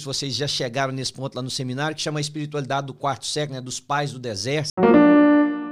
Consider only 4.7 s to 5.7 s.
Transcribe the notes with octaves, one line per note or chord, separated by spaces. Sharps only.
F#3
A#3
F3
D4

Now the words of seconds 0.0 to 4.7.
se vocês já chegaram nesse ponto lá no seminário, que chama a espiritualidade do quarto século, né, dos pais do deserto.